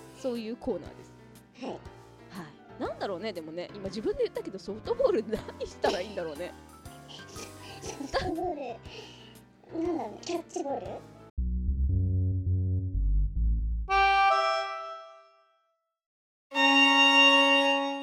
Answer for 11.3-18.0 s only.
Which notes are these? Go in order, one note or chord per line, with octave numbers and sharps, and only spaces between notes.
B1
C2
F#2
F#2
G1
A1
G4
E5
C#4 A#5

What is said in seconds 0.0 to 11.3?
そういうコーナーです。はい。はい。なんだろうねでもね。今自分で言ったけどソフトボール何したらいいんだろうね。ソフトボールなんだろうキャッチボール？